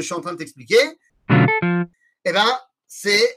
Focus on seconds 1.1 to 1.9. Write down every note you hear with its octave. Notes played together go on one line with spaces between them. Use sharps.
B2 D3 F#3 A3 C#4 F4
A4
F3